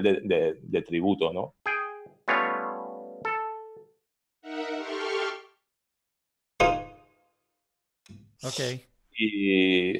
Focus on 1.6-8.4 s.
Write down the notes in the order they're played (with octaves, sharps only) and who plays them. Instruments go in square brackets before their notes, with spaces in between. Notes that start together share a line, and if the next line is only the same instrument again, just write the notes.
[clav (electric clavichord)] G#4 G5
G3 A3 B3 C#4 F4 C#5
A4
[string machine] D#4 A#4 E5 F#5
G4 A4 C6 C#6 F6
[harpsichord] D#3 D#4 F4 F#4 G#4 C5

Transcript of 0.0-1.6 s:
de, de, tributo, ¿no?